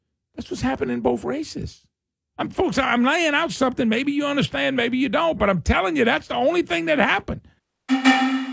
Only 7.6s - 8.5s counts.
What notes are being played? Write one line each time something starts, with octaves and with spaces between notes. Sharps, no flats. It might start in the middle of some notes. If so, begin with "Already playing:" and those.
C4
C4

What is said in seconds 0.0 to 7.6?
That's what's happening in both races. I'm folks, I'm laying out something. Maybe you understand, maybe you don't, but I'm telling you that's the only thing that happened.